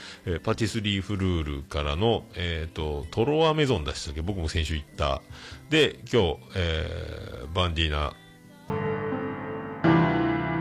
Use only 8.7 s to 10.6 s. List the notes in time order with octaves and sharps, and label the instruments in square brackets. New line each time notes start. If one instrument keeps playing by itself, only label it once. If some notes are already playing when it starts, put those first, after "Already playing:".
Already playing: [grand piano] A1 G2 D3 [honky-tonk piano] A4
[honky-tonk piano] C4
[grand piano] D2 C3 G3 D4 F4 [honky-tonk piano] E3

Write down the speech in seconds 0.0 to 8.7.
えーパティスリーフルールからの、えっ、と、トロワメゾンでしたっけ僕も先週行った。で、今日、えーバンディーナ、